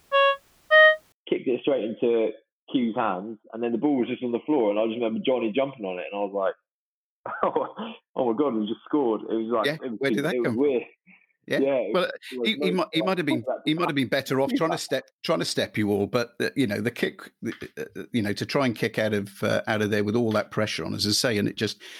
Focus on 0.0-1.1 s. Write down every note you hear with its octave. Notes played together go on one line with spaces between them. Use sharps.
C#5
D#5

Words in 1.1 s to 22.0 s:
kicked it straight into Q's hands, and then the ball was just on the floor, and I just remember Jonny jumping on it, and I was like, "Oh, oh my god, we just scored!" It was like, yeah, was, where did that come weird. Yeah, yeah well, he, he, might, he might have been he might have been better off trying to step trying to step you all, but uh, you know the kick, uh, uh, you know, to try and kick out of uh, out of there with all that pressure on, as I say, and it just